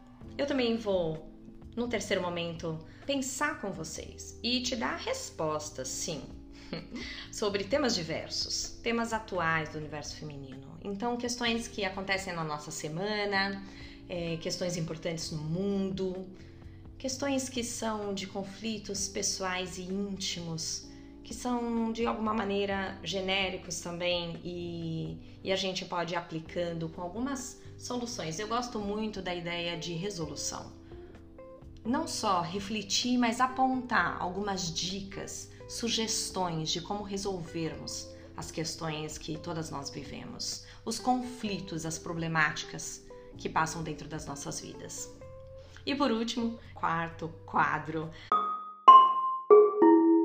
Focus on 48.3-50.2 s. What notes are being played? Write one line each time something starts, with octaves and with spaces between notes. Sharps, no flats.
D#6
C6
G#4
E4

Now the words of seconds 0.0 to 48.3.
Eu também vou, no terceiro momento, pensar com vocês e te dar respostas, sim. sobre temas diversos, temas atuais do universo feminino. Então, questões que acontecem na nossa semana, é, questões importantes no mundo, questões que são de conflitos pessoais e íntimos, que são de alguma maneira genéricos também e, e a gente pode ir aplicando com algumas soluções. Eu gosto muito da ideia de resolução. Não só refletir, mas apontar algumas dicas, sugestões de como resolvermos as questões que todas nós vivemos, os conflitos, as problemáticas que passam dentro das nossas vidas. E por último, quarto quadro,